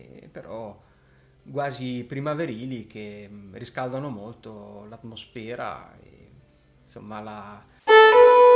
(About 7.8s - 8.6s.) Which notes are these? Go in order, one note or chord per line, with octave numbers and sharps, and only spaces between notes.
A4
B4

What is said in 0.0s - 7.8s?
però quasi primaverili che um, riscaldano molto l'atmosfera e insomma la